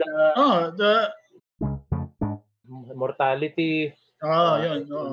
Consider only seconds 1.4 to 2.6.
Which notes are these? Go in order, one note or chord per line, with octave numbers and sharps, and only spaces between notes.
C#2 C#3 G#3 D4
F2 C#3 F3 A3
G#2 G#3 D4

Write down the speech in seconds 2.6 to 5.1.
mortality. Oh, uh, yun. Oh.